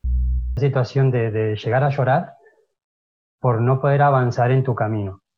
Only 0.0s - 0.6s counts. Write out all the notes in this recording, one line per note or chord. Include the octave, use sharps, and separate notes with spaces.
B1